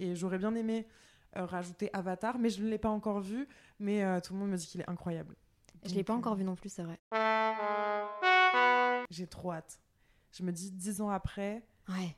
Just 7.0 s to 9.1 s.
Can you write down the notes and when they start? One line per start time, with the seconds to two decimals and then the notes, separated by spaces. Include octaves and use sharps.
7.12 A3
7.57 G#3
8.22 F#4
8.54 B3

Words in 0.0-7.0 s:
Et j'aurais bien aimé euh, rajouter Avatar, mais je ne l'ai pas encore vu. Mais euh, tout le monde me dit qu'il est incroyable. Je l'ai pas Donc, encore euh, vu non plus, c'est vrai.